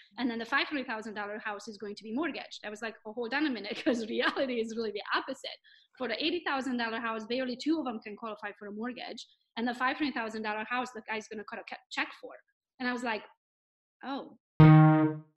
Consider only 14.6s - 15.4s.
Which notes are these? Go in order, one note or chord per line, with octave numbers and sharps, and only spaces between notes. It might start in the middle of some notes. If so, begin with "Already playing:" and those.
Already playing: D#3